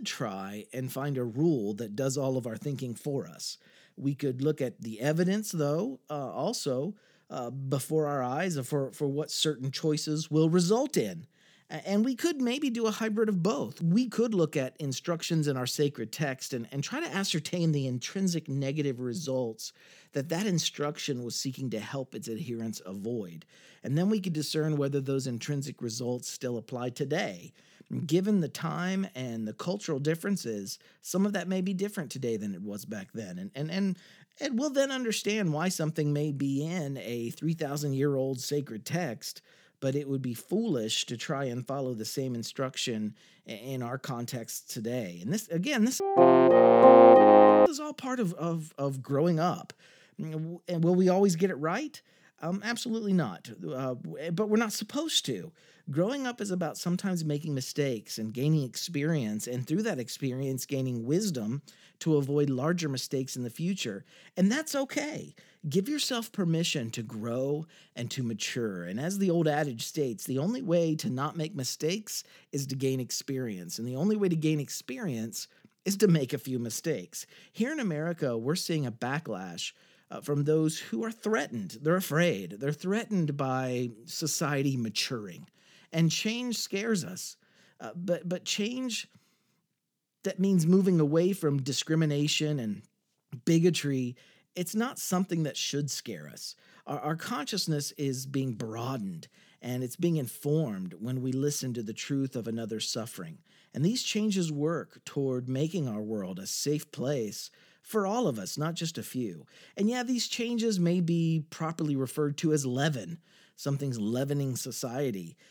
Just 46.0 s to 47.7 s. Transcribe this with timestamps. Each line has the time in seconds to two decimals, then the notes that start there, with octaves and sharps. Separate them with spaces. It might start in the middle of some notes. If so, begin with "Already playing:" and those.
Already playing: G4
46.17 C3 F3
46.50 A#2 D#5
46.83 C4
47.16 G#2 D#5
47.49 D#5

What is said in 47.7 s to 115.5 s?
is all part of, of, of growing up. Mm, and will we always get it right? Um, absolutely not. Uh, but we're not supposed to. Growing up is about sometimes making mistakes and gaining experience, and through that experience, gaining wisdom to avoid larger mistakes in the future. And that's okay. Give yourself permission to grow and to mature. And as the old adage states, the only way to not make mistakes is to gain experience. And the only way to gain experience is to make a few mistakes. Here in America, we're seeing a backlash uh, from those who are threatened. They're afraid. They're threatened by society maturing. And change scares us. Uh, but, but change that means moving away from discrimination and bigotry it's not something that should scare us. Our, our, consciousness is being broadened and it's being informed when we listen to the truth of another's suffering. And these changes work toward making our world a safe place for all of us, not just a few. And yeah, these changes may be properly referred to as leaven. Something's leavening society.